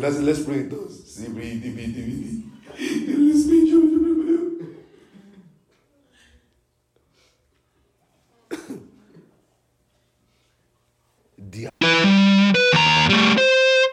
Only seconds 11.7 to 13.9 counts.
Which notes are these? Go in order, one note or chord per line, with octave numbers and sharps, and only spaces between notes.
E4 B4
G3
B4
D#2 A#5
G3 A3
C5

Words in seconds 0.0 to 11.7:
I say let's pray in tongues, breathe, breathe, breathe. I lost my job. there